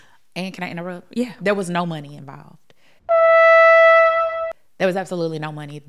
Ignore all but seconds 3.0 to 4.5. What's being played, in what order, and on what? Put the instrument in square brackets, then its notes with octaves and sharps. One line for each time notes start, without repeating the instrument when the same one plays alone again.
[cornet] E5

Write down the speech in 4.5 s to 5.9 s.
There was absolutely no money.